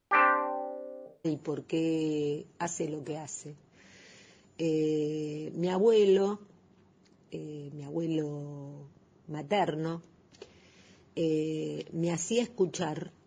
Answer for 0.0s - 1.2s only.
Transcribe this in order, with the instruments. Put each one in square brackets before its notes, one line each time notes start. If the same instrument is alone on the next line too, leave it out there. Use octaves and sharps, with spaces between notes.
[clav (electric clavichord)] C4 D4 G4